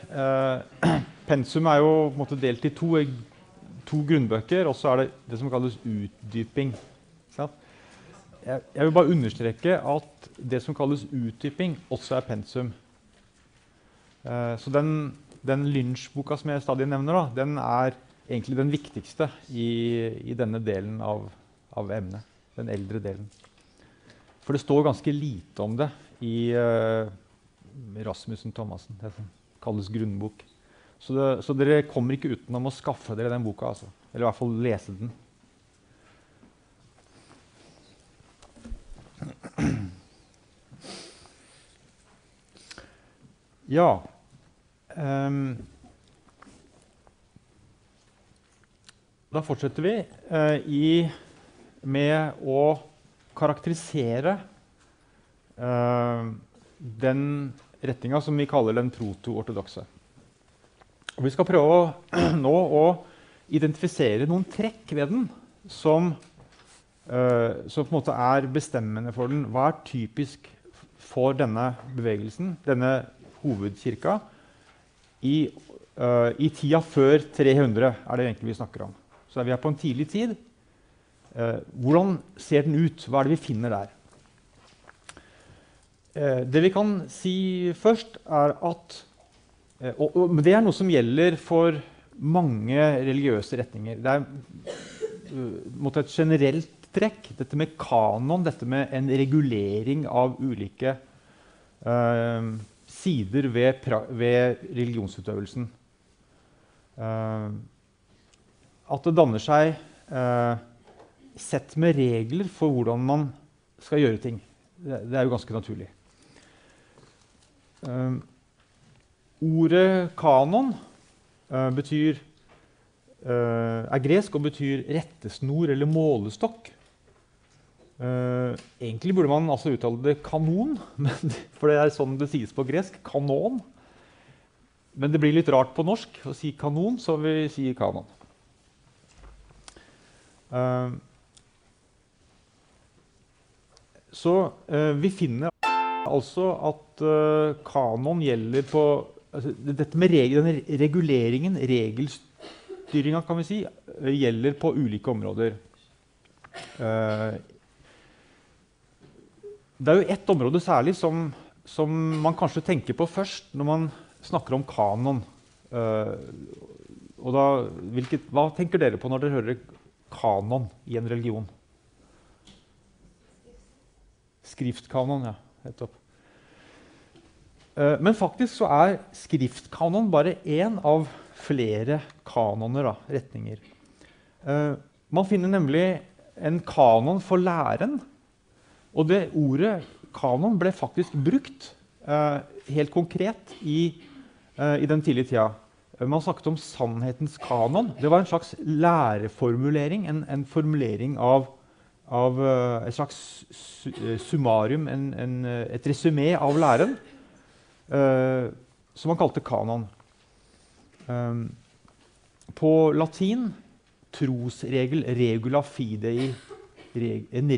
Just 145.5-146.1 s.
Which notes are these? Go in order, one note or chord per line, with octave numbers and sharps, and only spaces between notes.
C4 F4 A4 A5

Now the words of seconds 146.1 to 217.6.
altså at eh, kanon gjelder på altså, Dette med reg denne reguleringen, regelstyringa, kan vi si, eh, gjelder på ulike områder. Det er jo ett område særlig som, som, man kanskje tenker på først når man snakker om kanon. Og da, hvilket, hva tenker dere på når dere hører kanon i en religion? Skriftkanon, ja. Nettopp. Eh, men faktisk så er skriftkanon bare én av flere kanoner, da, retninger. Eh, man finner nemlig en kanon for læren. Og det ordet kanon ble faktisk brukt eh, helt konkret i, i den tidlige tida. Man snakket om sannhetens kanon. Det var en slags læreformulering. En, en formulering av av uh, et slags eh, summarium, en, en, eh, et resymé av læren, uh, som han kalte kanon. Um, på latin trosregel, regula fidei, reg, en